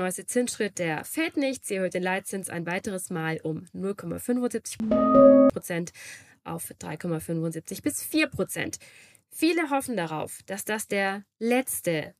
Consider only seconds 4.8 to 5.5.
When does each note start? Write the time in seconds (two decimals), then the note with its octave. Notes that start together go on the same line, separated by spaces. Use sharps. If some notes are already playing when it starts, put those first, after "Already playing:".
Already playing: A3
4.91 C4 D#5
5.15 C4 C#5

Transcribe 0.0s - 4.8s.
neueste Zinsschritt der Fed nicht. Sie erhöht den Leitzins ein weiteres Mal um 0,75